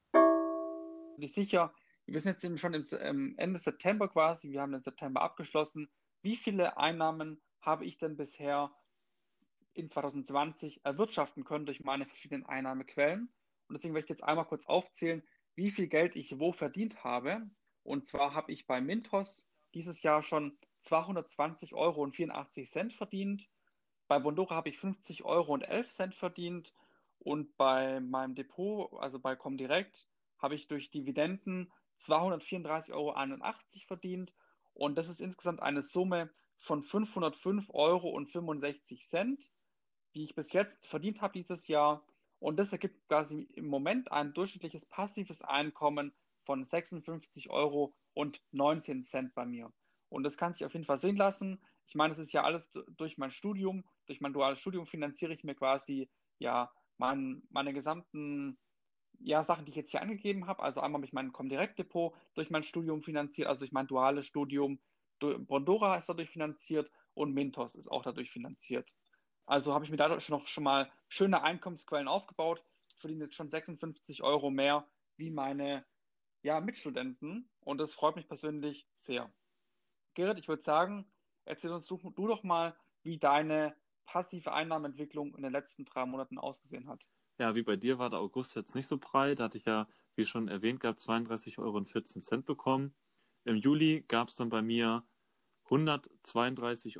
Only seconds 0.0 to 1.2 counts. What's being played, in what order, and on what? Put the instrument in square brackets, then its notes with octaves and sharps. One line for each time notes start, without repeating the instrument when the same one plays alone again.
[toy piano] E4 G4 D5 E5 C#6 D6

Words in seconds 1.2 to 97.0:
dich sicher, wir sind jetzt schon im Ende September quasi, wir haben den September abgeschlossen. Wie viele Einnahmen habe ich denn bisher in 2020 erwirtschaften können durch meine verschiedenen Einnahmequellen? Und deswegen werde ich jetzt einmal kurz aufzählen, wie viel Geld ich wo verdient habe. Und zwar habe ich bei Mintos dieses Jahr schon 220 Euro und 84 Cent verdient. Bei Bondora habe ich 50 Euro und 11 Cent verdient. Und bei meinem Depot, also bei Comdirect, habe ich durch Dividenden 234,81 Euro verdient. Und das ist insgesamt eine Summe von 505,65 Euro, die ich bis jetzt verdient habe dieses Jahr. Und das ergibt quasi im Moment ein durchschnittliches passives Einkommen von 56,19 Euro bei mir. Und das kann sich auf jeden Fall sehen lassen. Ich meine, es ist ja alles durch mein Studium, durch mein duales Studium finanziere ich mir quasi ja mein, meine gesamten ja, Sachen, die ich jetzt hier angegeben habe. Also einmal habe ich mein Comdirect-Depot durch mein Studium finanziert, also durch mein duales Studium. Bondora ist dadurch finanziert und Mintos ist auch dadurch finanziert. Also habe ich mir dadurch noch schon mal schöne Einkommensquellen aufgebaut. Verdiene jetzt schon 56 Euro mehr wie meine ja, Mitstudenten und das freut mich persönlich sehr. Gerrit, ich würde sagen, erzähl uns du, du doch mal, wie deine passive Einnahmeentwicklung in den letzten drei Monaten ausgesehen hat. Ja, wie bei dir war der August jetzt nicht so breit. Da hatte ich ja, wie schon erwähnt gehabt, 32,14 Euro bekommen. Im Juli gab es dann bei mir 132,04